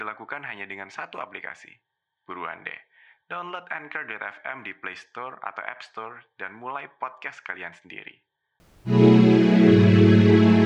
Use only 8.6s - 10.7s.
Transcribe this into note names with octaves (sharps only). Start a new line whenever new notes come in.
B2 F#3 A3 E4 G#4
G#2 F#3 A3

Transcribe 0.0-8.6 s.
dilakukan hanya dengan satu aplikasi. Buruan deh, download Anchor.fm di Play Store atau App Store dan mulai podcast kalian sendiri.